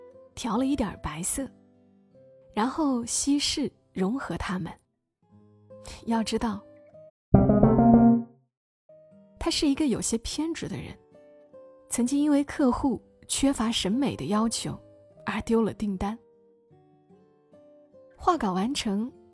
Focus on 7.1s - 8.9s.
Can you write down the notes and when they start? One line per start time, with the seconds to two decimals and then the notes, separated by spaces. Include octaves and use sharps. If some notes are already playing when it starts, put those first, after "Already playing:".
7.34 C3 G3
7.49 G#3
7.63 C3 A3
7.78 A#3
7.93 A#3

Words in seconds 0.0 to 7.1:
调了一点白色，然后稀释融合它们。要知道，